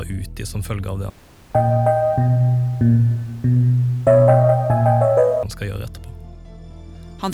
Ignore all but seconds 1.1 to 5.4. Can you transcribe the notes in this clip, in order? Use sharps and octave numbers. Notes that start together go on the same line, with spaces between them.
A#2 D#5 G5
D#5 G5
B2
A#2
B2
B2 C#5 E5
D#5 G5
D#5 G5
A#2 E5 G#5
D#5 G5
C#5 E5
B4 D#5